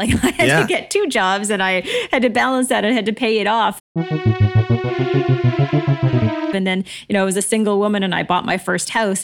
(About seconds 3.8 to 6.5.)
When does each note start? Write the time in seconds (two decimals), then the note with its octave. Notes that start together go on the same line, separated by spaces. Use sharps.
3.96 E3 F#4
4.11 D#3
4.25 A2 F#4
4.40 G#2
4.55 A2
4.70 A#2
4.84 B2 F4
4.99 C3
5.14 C#3
5.28 C3
5.43 B2 E4
5.59 C#3
5.73 D3
5.87 C#3
6.02 C3 D#4
6.13 B2
6.22 A2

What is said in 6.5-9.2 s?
And then, you know, I was a single woman and I bought my first house.